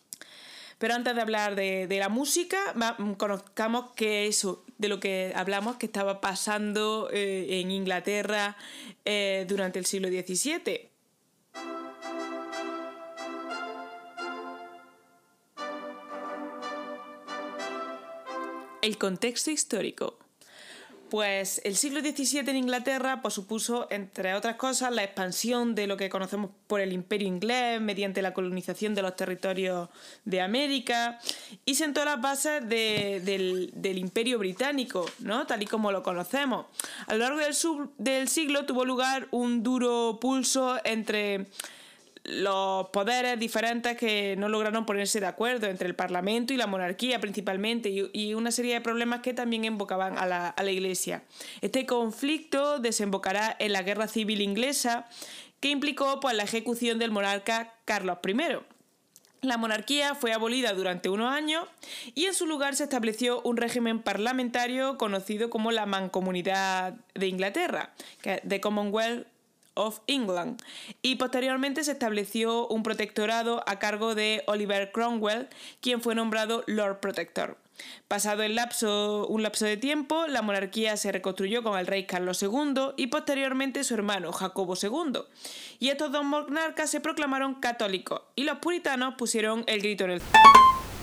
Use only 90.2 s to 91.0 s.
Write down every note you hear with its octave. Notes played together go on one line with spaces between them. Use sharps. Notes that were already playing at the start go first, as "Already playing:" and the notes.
A5
C#6
C6